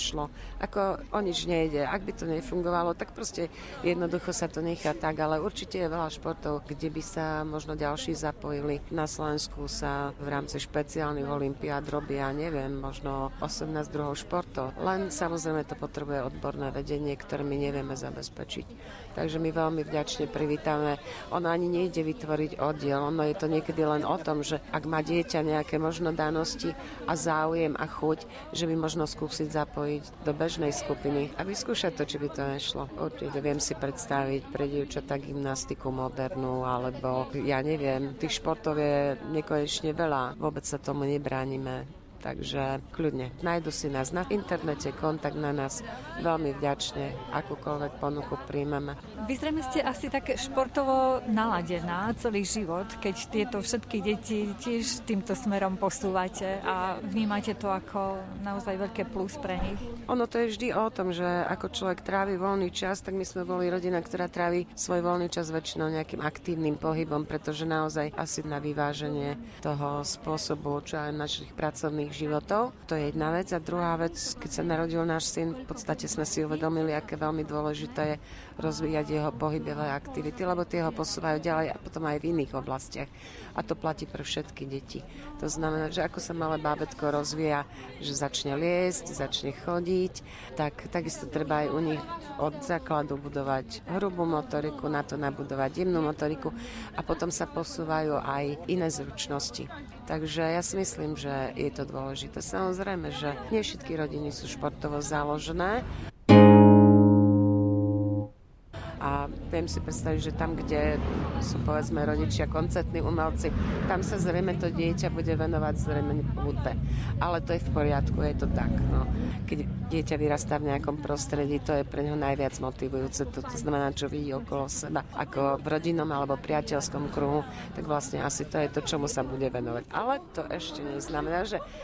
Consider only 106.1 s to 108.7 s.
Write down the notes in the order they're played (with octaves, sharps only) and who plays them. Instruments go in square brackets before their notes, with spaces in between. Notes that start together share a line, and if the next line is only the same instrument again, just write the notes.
[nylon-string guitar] G#2 D4 D#4 G#4